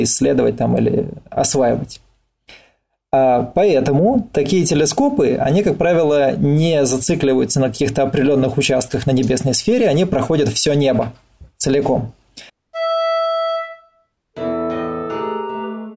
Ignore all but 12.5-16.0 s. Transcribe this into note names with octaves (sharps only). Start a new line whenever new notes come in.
E5
E2 E3 E4 A4
A2 D#5
G#3 A3 G4 G#4 B4 A#5
A3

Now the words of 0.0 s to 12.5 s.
исследовать там или осваивать. А, поэтому такие телескопы, они, как правило, не зацикливаются на каких-то определенных участках на небесной сфере, они проходят все небо целиком.